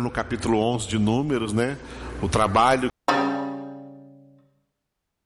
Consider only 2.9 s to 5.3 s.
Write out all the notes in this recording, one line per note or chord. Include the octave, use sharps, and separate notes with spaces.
C#3 G3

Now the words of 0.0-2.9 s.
no capítulo 11 de Números, né? O trabalho